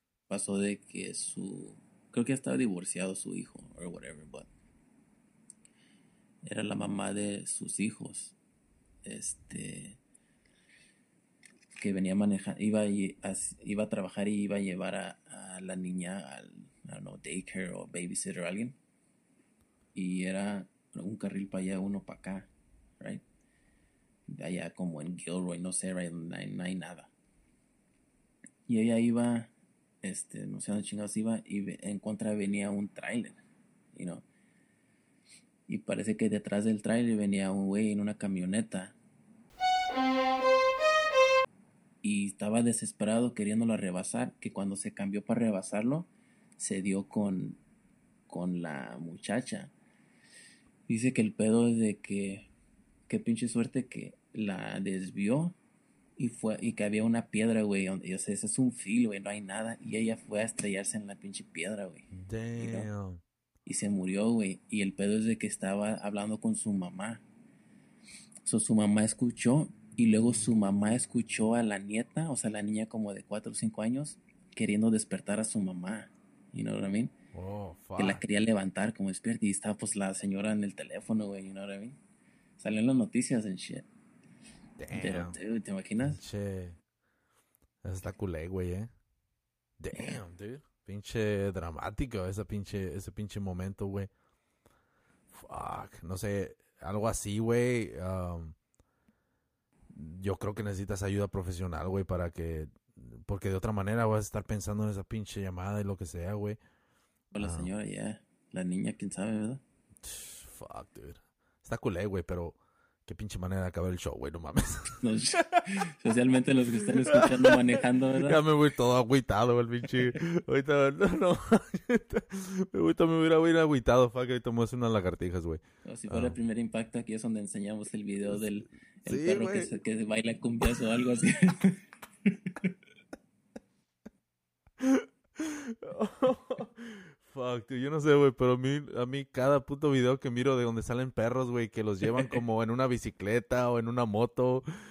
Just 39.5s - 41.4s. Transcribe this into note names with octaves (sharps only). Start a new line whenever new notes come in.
F#5
C4
C5
D#5
C5